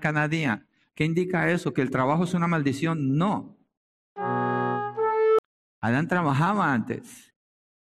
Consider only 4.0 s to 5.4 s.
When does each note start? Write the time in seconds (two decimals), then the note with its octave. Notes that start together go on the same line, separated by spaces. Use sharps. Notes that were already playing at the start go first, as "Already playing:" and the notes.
4.19 B2 F#3 G#4
4.99 A4